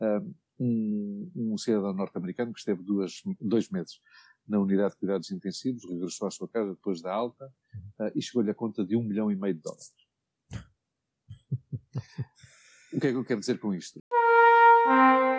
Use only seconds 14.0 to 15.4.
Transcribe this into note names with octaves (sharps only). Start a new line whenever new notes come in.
A#4
C4